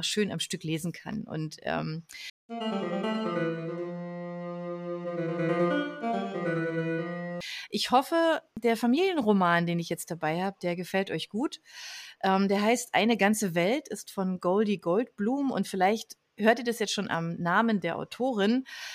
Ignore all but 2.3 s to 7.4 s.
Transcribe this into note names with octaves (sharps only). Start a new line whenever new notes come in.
A#3
A3
G3
F3
G3
A3
A3
F3
E3
E3
F3
F3
F3
E3
F3
E3
F3
F3
D4
A#3
G3
G3
F3
E3
E3
E3
E3
F3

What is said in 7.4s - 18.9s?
ich hoffe, der Familienroman, den ich jetzt dabei habe, der gefällt euch gut. Ähm, der heißt Eine ganze Welt, ist von Goldie Goldblum und vielleicht hört ihr das jetzt schon am Namen der Autorin.